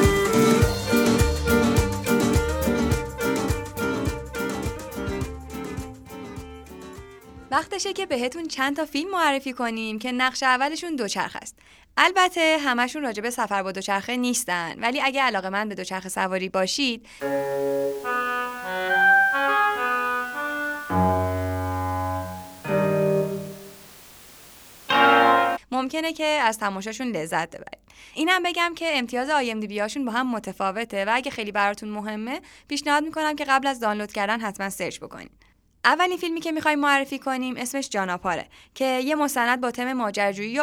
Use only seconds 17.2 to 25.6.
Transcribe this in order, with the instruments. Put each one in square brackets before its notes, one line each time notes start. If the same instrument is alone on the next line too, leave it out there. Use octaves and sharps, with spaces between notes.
[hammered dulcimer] C#3
[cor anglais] B3
F#3
G5
C#4
G#4
B3
D4
[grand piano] F#2
[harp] G2 D#3
[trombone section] A#2 C4 C#4 [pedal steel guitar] F4 A#4 C5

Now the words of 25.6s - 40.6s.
ممکنه که از تماشاشون لذت ببرید. اینم بگم که امتیاز آی ام دی بیاشون با هم متفاوته و اگه خیلی براتون مهمه پیشنهاد می‌کنم که قبل از دانلود کردن حتما سرچ بکنید. اولین فیلمی که می‌خوایم معرفی کنیم اسمش جاناپاره که یه مستند با تم ماجراجویی و